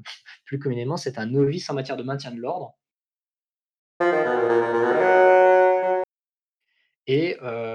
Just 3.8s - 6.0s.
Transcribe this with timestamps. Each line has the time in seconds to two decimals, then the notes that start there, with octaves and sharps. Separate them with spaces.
4.00 F3
4.12 D#3
4.25 B2
4.36 A#2
4.49 A#2
4.61 A#2
4.74 A#2
4.83 B2
4.92 D#3
5.01 F#3
5.83 F#3